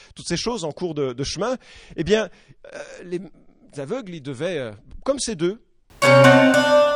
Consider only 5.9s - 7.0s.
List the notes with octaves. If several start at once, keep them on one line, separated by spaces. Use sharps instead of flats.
C3 B3 C#4 C#5
C4 D#4 F#5 A5
D4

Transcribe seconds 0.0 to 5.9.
toutes ces choses en cours de, chemin, eh bien, euh, les aveugles, ils devaient, euh, comme ces deux,